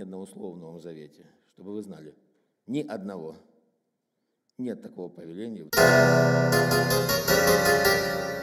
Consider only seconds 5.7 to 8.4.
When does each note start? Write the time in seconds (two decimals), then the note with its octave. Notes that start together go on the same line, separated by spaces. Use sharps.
5.73 A#4
5.77 E2 C3 G3 F4 G#4
6.52 F4 G#4
6.71 F4 G#4
6.90 G#4 C5
7.09 A#4 C#5
7.28 F2 C#3 G3 A#4 C#5
7.47 G#4 C5
7.65 F4 G#4
7.85 G4 A#4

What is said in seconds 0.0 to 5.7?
одного слова в Новом Завете, чтобы вы знали. Ни одного. Нет такого повеления в